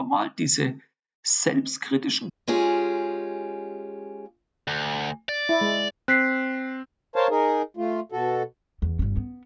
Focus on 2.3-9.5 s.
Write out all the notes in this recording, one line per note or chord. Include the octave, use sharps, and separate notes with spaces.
G#3 C#4 F4 G4 G#4
D2
D5
E4
G#3
C4 F#6 B6 C7
A#4 C5 C#5 F5 A5
D#4 G#4 A#4
A3 F4
B2 F#4 A4
E2
G1 C#4
B3